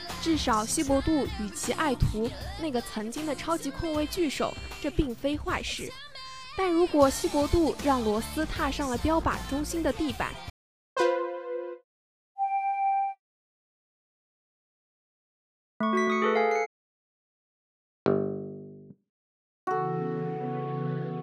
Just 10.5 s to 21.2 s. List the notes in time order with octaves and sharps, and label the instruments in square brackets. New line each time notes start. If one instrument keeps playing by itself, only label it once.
[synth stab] F4 B4 C5
[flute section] G5
[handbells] A3 C#6
F#4 C#6 B6
A3 D#6 C#7
G#4 A4 B4
A4 F5 G#5
C7 C#7
[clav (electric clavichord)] G1
[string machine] C#3 E3 B3 [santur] F#4 A4